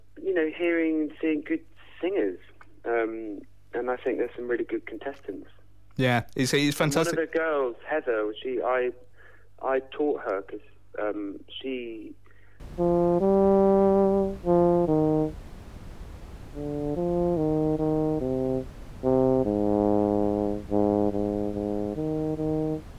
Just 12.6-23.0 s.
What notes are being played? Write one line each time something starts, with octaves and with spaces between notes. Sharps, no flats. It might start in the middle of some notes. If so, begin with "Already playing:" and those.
F3
G3
F3
D#3
D3
F3
D#3
D#3
C3
C3
G#2
G#2
G#2
G#2
D#3
D#3